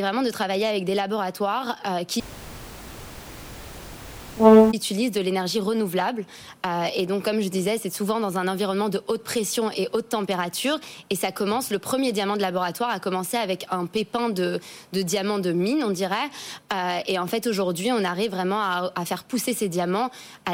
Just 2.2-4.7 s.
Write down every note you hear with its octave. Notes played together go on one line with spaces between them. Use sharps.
A3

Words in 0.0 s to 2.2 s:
vraiment de travailler avec des laboratoires euh, qui